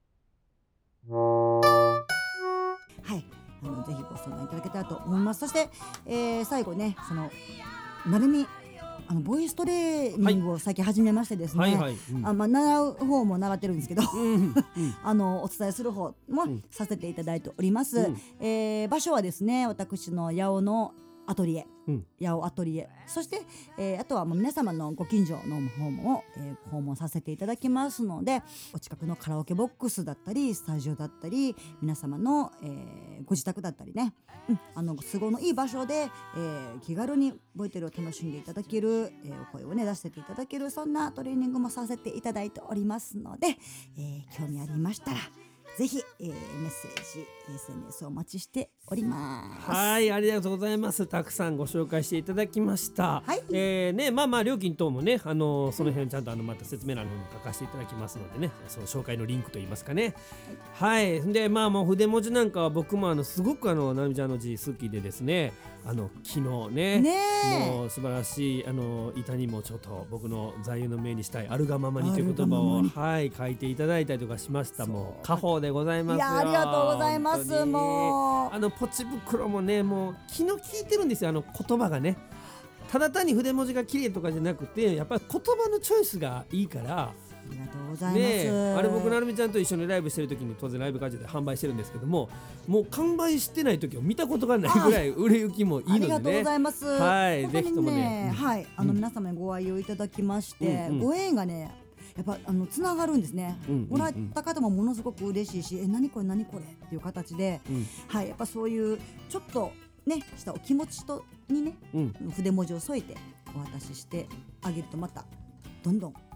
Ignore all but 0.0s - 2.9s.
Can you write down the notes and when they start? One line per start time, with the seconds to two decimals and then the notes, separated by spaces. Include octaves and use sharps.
1.06 A#2
1.63 D5 D6
2.10 F#5
2.37 F#4